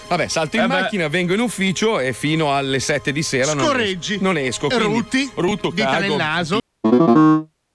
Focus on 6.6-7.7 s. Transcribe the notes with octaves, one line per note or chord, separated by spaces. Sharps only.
A2
B2
E3
A#2
D#3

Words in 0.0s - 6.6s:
Vabbè, salto in Eh beh. macchina, vengo in ufficio e fino alle 7 di sera non Scorreggi. esco. Non esco. quindi Rutti. Rutto, Dita cago, nel naso.